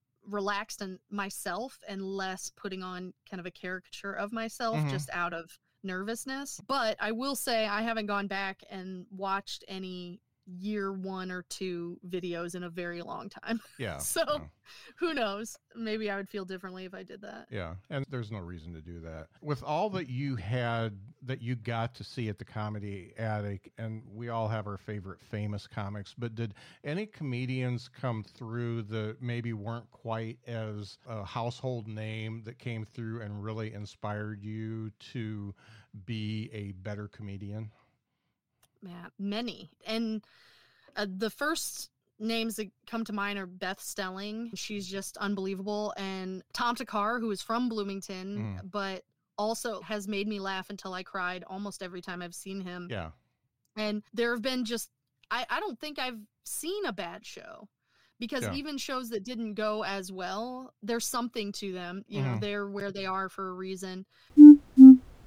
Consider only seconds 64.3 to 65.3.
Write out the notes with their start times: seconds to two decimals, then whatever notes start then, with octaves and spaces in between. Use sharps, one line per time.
64.38 D4
64.78 C4